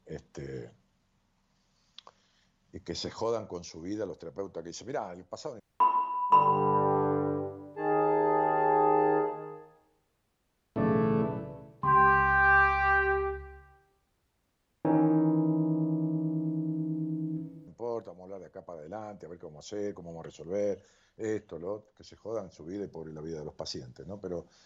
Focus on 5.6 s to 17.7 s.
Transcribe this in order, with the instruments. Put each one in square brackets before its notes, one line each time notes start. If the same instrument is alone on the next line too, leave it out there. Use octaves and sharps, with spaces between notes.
[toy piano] B5
[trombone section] G2 D3 G3 [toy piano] B5
[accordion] D#2 D#3 G#4 A5
[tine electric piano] B1 C#3 D5 [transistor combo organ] A2 E3 A3
[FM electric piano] C#2 [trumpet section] G4 [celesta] C6
[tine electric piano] D#3 E3 C#4 D#4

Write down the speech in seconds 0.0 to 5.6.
Este, y que se jodan con su vida los terapeutas que dicen, mira, el pasado no